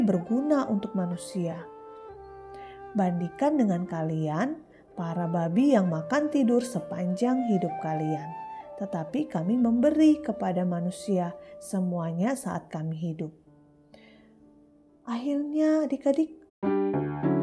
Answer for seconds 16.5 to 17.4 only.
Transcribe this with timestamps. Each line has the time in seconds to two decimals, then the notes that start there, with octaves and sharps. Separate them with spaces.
16.63 G3 D4 G4
16.93 D2
17.23 D3 F#3 C#4 E4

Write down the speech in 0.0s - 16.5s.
berguna untuk manusia. bandingkan dengan kalian, para babi yang makan tidur sepanjang hidup kalian. Tetapi kami memberi kepada manusia semuanya saat kami hidup. Akhirnya adik-adik